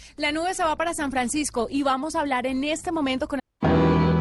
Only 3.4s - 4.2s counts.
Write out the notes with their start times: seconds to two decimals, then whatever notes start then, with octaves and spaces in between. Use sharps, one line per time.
3.63 E1 F#2 D#3 E4 G4 B4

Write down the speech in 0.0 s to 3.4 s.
La nube se va para San Francisco y vamos a hablar en este momento con